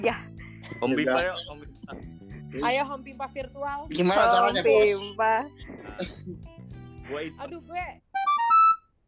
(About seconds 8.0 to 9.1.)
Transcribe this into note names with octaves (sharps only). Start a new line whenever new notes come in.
G5
D6
A#5
E6